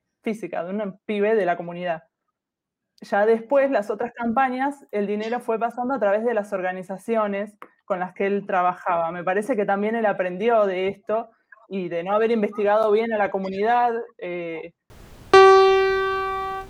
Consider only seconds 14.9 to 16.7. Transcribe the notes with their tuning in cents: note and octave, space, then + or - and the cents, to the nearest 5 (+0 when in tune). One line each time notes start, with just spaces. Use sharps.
G4 -35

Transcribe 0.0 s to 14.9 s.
física, de un pibe de la comunidad. Ya después, las otras campañas, el dinero fue pasando a través de las organizaciones con las que él trabajaba. Me parece que también él aprendió de esto y de no haber investigado bien a la comunidad eh,